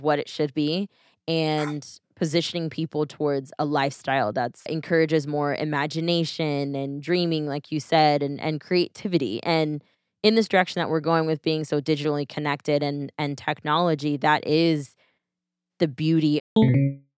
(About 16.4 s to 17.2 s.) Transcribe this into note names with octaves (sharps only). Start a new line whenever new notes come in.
A3
C3
B2
C#3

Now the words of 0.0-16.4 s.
what it should be, and positioning people towards a lifestyle that encourages more imagination and dreaming, like you said, and, and creativity. And in this direction that we're going with being so digitally connected and and technology, that is the beauty